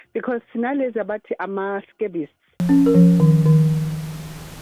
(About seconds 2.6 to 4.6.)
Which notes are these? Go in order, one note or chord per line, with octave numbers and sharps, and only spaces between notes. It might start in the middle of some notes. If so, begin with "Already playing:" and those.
Already playing: F3
C#4
A#4
F3
D#3
D#3